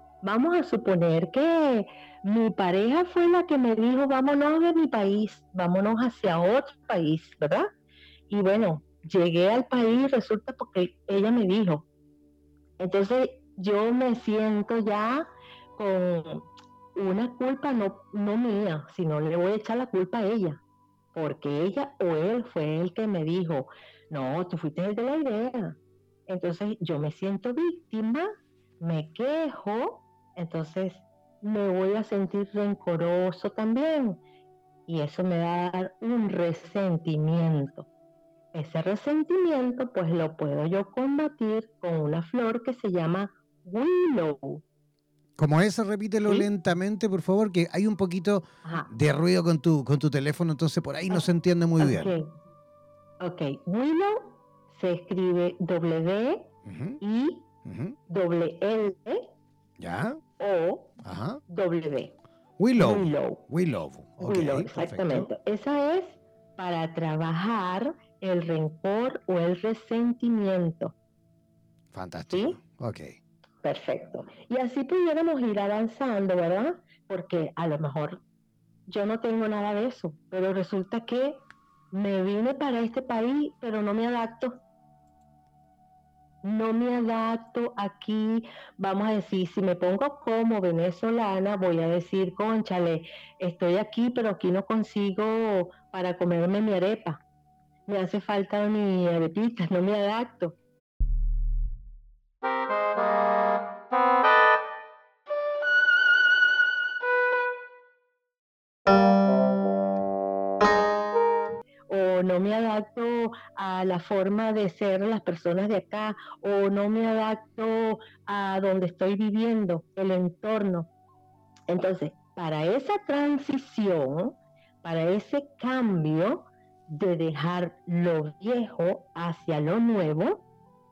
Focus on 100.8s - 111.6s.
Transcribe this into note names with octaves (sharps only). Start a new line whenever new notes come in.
D1
C4 G4 A#4
G#3 C5
G3 G#3 A#3
B3 C4
A4 B4 D5 D#5 G5
D5
F#6
B4
G3 A#3
C3
G2
G#3 D#4
A#4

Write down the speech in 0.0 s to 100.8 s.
vamos a suponer que mi pareja fue la que me dijo, vámonos de mi país, vámonos hacia otro país, ¿verdad? Y bueno, llegué al país, resulta porque ella me dijo. Entonces yo me siento ya con una culpa no, no mía, sino le voy a echar la culpa a ella, porque ella o él fue el que me dijo, no, tú fuiste el de la idea. Entonces yo me siento víctima, me quejo, entonces me voy a sentir rencoroso también. Y eso me va a dar un resentimiento. Ese resentimiento pues lo puedo yo combatir con una flor que se llama willow. Como esa, repítelo lentamente, por favor, que hay un poquito de ruido con tu, con tu teléfono, entonces por ahí no se entiende muy bien. Ok, willow se escribe W, I, L, ¿Ya? O, W. Willow. Willow. Willow. Willow, exactamente. Esa es para trabajar el rencor o el resentimiento. Fantástico. ¿Sí? Ok. Perfecto. Y así pudiéramos ir avanzando, ¿verdad? Porque a lo mejor yo no tengo nada de eso, pero resulta que me vine para este país, pero no me adapto. No me adapto aquí, vamos a decir, si me pongo como venezolana, voy a decir, conchale, estoy aquí, pero aquí no consigo para comerme mi arepa. Me hace falta mi arepita, no me adapto